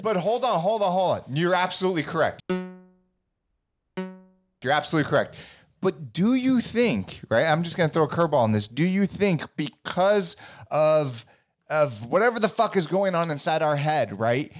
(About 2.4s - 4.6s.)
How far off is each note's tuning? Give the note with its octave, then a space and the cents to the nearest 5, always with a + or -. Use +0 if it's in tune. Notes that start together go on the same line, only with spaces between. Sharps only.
F#3 -15
F#3 +15